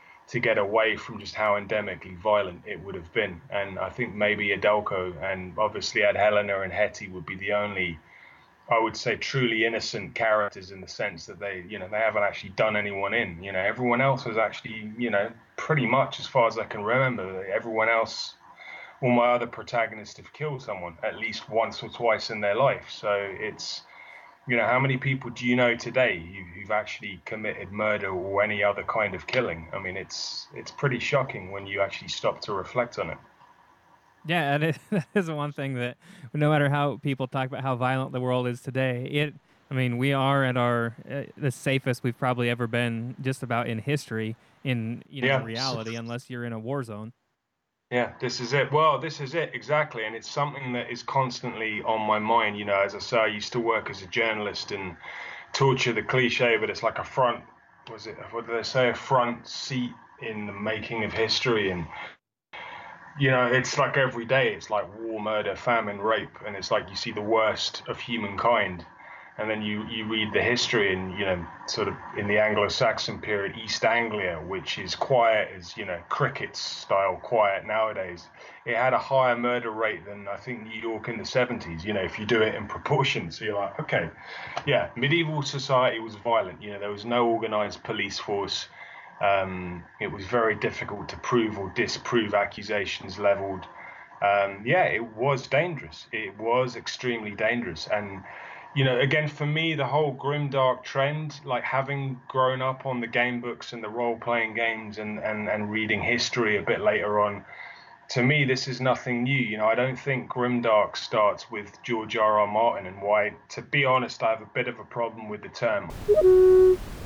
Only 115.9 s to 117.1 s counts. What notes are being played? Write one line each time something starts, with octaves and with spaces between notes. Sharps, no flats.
G#4
D#5
F#4